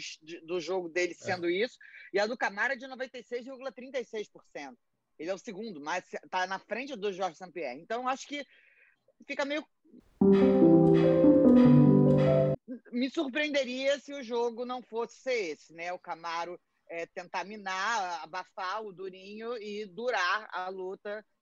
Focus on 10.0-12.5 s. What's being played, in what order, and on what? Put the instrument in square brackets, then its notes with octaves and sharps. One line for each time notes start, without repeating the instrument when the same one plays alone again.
[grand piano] G3
C4
E3
G4
C5
D4
B3
D3
G3
C5
E5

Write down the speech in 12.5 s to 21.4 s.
Me surpreenderia se o jogo não fosse esse, né? O Camaro é, tentar minar, abafar o Durinho e durar a luta